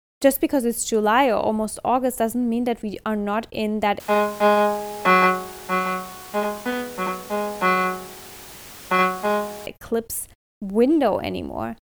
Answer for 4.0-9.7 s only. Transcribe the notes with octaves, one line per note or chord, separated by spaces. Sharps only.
G#3
G#3
F#3
F#3
G#3
B3
F#3
G#3
F#3
F#3
G#3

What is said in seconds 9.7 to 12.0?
eclipse window anymore.